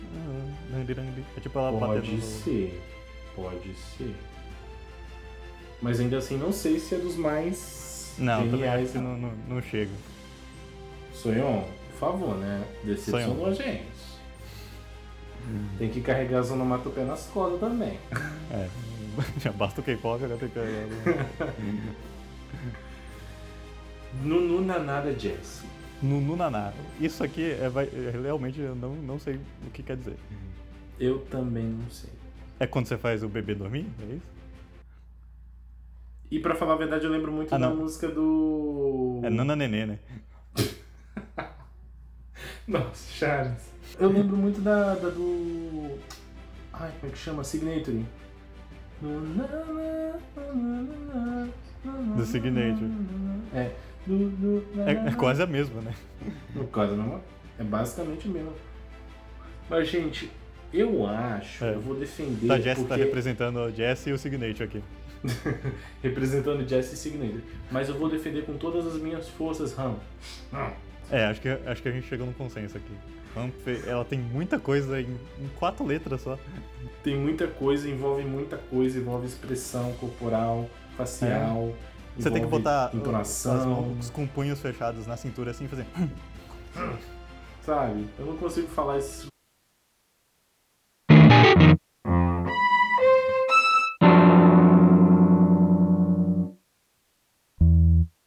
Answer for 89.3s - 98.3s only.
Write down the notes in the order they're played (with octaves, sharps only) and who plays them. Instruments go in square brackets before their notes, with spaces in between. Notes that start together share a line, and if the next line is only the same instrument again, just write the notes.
[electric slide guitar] D#3 A3 D4
A#2 D4 G4 G#5
F#4 G4 A4
F2 D#3
[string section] F2
B5
C5
E6
[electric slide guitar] F#2 F3 F#3 D4
[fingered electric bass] E2